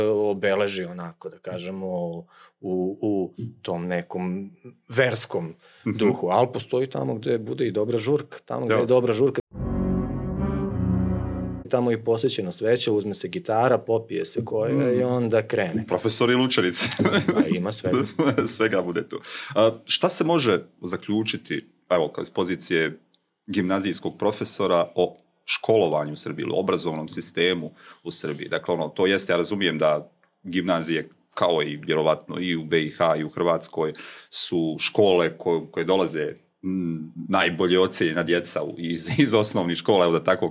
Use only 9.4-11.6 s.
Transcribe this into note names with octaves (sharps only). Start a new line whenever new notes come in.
F#1 C2 F#3
D2 C#3 G3
A#1 F2 F#3